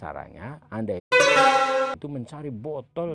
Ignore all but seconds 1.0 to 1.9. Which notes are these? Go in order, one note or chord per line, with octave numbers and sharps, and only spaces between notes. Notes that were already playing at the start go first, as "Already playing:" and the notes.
B4
C#5
A4
C4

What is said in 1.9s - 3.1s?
itu mencari botol